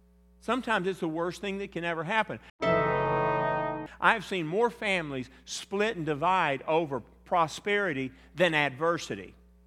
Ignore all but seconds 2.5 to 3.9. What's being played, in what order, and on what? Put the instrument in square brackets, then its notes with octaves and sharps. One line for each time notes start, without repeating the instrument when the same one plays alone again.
[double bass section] F#1 E3 [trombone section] A2 [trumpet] D#4 [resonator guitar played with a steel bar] A4 E5